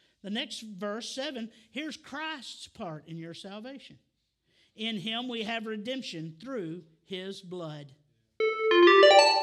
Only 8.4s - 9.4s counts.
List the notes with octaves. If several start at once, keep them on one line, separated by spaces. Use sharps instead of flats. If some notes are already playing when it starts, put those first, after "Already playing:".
Already playing: A4
F4
F4
G4
D5
G5
A5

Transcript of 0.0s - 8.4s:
the next verse, 7, here's Christ's part in your salvation. In him we have redemption through his blood.